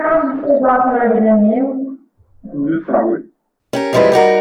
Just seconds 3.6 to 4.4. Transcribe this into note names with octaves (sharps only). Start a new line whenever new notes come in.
C#4 G4 A#4
F#2 F3 G3 G#3 E4 B4
G3 D#4 F#4 A#4